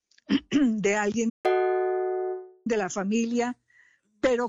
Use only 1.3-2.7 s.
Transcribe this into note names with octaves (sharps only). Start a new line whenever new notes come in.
F#4 A4 D#5 F#5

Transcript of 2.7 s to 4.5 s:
de la familia, pero